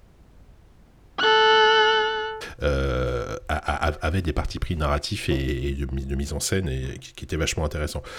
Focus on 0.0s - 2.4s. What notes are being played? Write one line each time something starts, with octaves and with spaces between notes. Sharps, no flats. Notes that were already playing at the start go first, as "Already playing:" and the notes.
A4 F#6